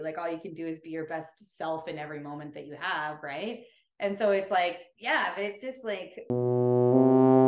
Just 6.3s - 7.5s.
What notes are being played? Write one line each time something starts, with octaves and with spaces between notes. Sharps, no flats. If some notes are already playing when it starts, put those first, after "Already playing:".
Already playing: B2
C3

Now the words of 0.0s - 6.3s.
Like all you can do is be your best self in every moment that you have, right? And so it's like, yeah, but it's just like,